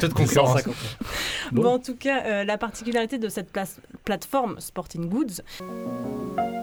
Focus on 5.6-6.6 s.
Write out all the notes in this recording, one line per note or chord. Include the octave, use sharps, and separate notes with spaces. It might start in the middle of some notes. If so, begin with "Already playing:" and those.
Already playing: F#3 C#5
A#3
B2
C#2
F#3
A#3 F5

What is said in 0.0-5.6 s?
toute concurrence. 150. Bon. Bon. en tout cas, euh, la particularité de cette place- plateforme Sporting Goods,